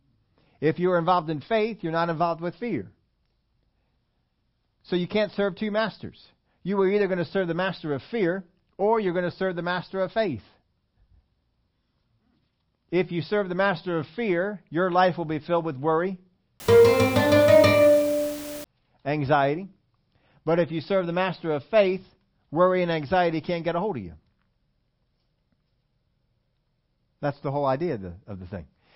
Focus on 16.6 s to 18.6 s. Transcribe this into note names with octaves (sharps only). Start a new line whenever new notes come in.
A#3
C4
C4
D4
D4
D#4
D4